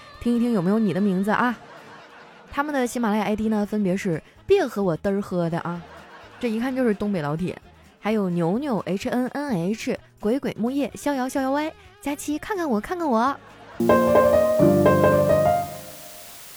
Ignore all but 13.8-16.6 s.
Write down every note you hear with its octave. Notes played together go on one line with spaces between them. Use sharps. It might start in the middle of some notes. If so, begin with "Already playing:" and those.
Already playing: A#2 F3
C5
D5
C5
D5
D#5
G2 D3 F3 D5
C5
C5
D5
D#5
F5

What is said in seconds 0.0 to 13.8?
听一听有没有你的名字啊？他们的喜马拉雅 ID 呢，分别是别和我嘚儿喝的啊，这一看就是东北老铁。还有牛牛 H N N H、鬼鬼木叶、逍遥逍遥歪、佳期看看我看看我。